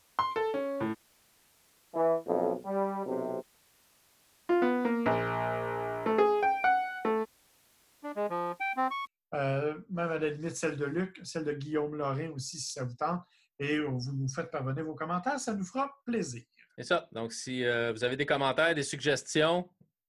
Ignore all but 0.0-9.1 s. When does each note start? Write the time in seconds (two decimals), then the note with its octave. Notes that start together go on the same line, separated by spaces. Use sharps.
0.19 C6
0.36 A4
0.54 C#4
0.80 A2
1.94 E3
2.27 B1 F2
2.66 G3
3.05 B1 C3
4.49 F4
4.62 B3
4.85 A#3
5.06 A#1
6.06 A3
6.18 G#4
6.43 G5
6.64 F#5
7.05 A3
8.04 D4
8.16 G#3
8.30 F3
8.60 G5
8.77 C4
8.91 C#6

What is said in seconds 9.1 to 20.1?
euh, même à la limite celle de Luc, celle de Guillaume Lorrain aussi, si ça vous tente. Et euh, vous nous faites parvenir vos commentaires, ça nous fera plaisir. C'est ça. Donc, si vous avez des commentaires, des suggestions,